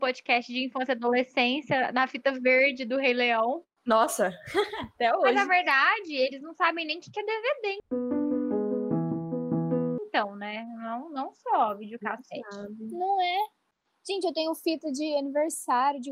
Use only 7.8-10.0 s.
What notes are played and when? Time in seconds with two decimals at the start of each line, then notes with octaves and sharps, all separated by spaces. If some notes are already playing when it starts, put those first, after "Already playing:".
7.91 B3
8.11 D4
8.31 B3
8.51 G#3
8.71 B3
8.91 E3
9.11 E3
9.31 B3
9.51 E3
9.71 B3